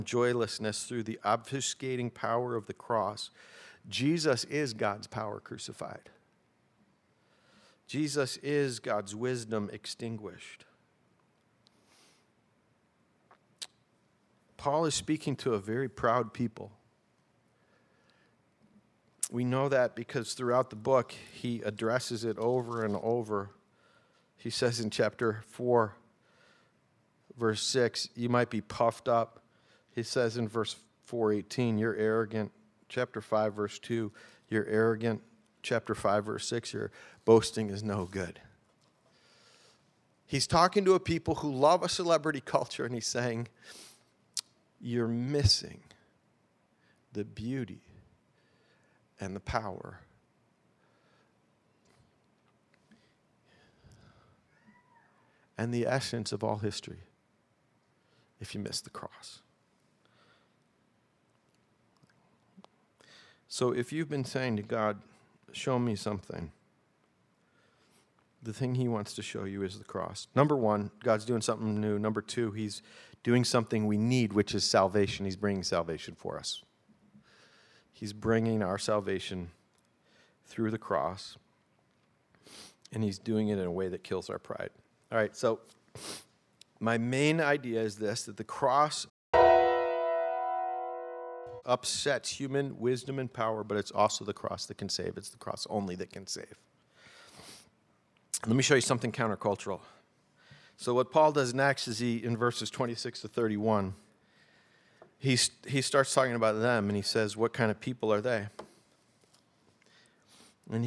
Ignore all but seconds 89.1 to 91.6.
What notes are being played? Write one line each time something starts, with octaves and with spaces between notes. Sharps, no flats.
F4 B4 D#5 E5 F#5 A#5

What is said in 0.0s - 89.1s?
joylessness through the obfuscating power of the cross. Jesus is God's power crucified. Jesus is God's wisdom extinguished. Paul is speaking to a very proud people. We know that because throughout the book he addresses it over and over. He says in chapter 4, verse 6, you might be puffed up. He says in verse 418, you're arrogant. Chapter 5, verse 2, you're arrogant. Chapter 5, verse 6, your boasting is no good. He's talking to a people who love a celebrity culture, and he's saying, You're missing the beauty and the power and the essence of all history if you miss the cross. So if you've been saying to God, show me something, the thing he wants to show you is the cross. Number one, God's doing something new. Number two, he's doing something we need, which is salvation. He's bringing salvation for us. He's bringing our salvation through the cross, and he's doing it in a way that kills our pride. All right, so my main idea is this that the cross